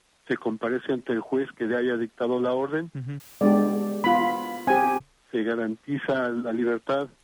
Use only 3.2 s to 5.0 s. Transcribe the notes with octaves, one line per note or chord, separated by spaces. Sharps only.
G#3 B3 D4 G4 D5
B3 F4 B5
C4 G4 G#5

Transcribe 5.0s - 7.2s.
se garantiza la libertad